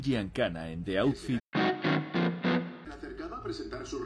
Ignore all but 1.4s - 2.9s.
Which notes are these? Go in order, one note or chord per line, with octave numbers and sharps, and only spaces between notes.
F#2 C#3 G#3 D#4 F#4
G#2 D#3 F#3 C#4
F2 F3 A#3
F#2 F3 B3